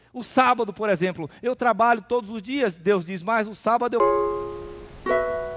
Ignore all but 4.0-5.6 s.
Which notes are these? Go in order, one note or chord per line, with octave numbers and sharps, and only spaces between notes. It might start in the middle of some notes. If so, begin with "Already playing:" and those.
Already playing: F4 G#4 C#5
F#4 B4 E5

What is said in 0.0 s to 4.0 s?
O sábado, por exemplo, eu trabalho todos os dias, Deus diz, mas o sábado eu